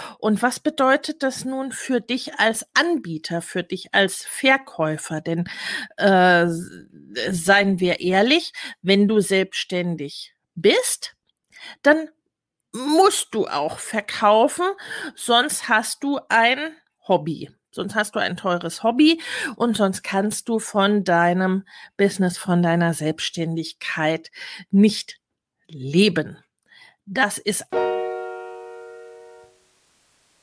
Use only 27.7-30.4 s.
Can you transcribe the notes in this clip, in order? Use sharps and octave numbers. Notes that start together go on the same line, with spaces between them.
F#4 A#4 D#5 A#5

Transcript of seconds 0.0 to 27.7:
Und was bedeutet das nun für dich als Anbieter, für dich als Verkäufer? Denn äh, seien wir ehrlich, wenn du selbstständig bist, dann musst du auch verkaufen, sonst hast du ein Hobby. Sonst hast du ein teures Hobby und sonst kannst du von deinem Business, von deiner Selbstständigkeit nicht leben. Das ist